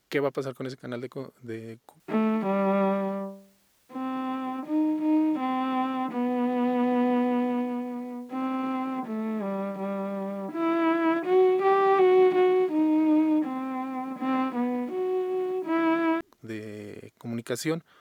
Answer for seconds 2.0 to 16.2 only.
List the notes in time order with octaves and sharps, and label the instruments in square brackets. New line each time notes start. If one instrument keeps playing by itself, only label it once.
[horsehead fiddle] A3
G3
C4
D#4
D#4
C4
B3
C4
A3
G3
G3
E4
F#4
G4
F#4
F#4
D#4
C4
C4
B3
F#4
E4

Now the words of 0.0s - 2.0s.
¿Qué va a pasar con ese canal de, de,